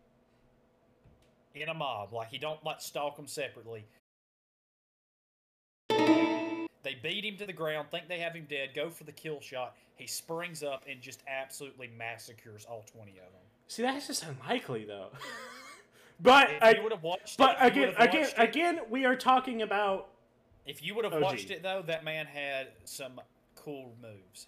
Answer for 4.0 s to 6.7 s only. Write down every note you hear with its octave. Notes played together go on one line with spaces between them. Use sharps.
A4
D#4
E4